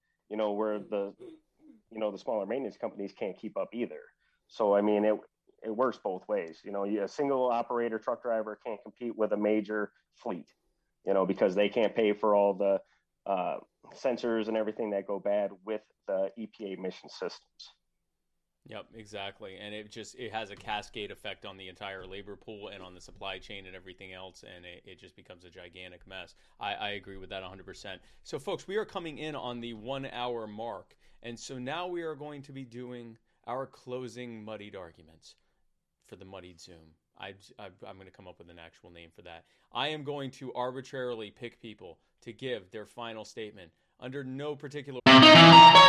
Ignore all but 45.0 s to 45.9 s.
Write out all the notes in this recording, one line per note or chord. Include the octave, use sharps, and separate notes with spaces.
C3
D#4
E3
A#5
C#5